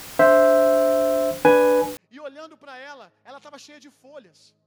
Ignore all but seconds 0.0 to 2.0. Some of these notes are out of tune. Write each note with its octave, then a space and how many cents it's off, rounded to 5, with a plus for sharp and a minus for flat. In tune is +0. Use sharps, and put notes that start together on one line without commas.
D4 -15 C5 +0 E5 +0
D4 +0 B4 +0 G#5 +5